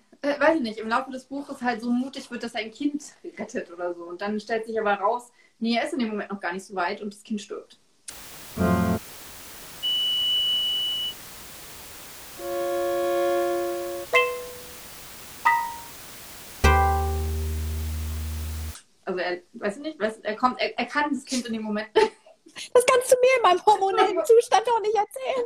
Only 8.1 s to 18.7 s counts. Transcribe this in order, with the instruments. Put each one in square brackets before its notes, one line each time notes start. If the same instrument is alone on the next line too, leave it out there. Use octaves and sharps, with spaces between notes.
[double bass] F2 F3 [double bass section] A2 F#3 A3
[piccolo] F#7
[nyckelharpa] F4 C#5
[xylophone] B4 E5 C6 C7 E7 G7
A#5 B5 D#6 A#6 B6
[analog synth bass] D#2 [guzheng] G4 B4 C5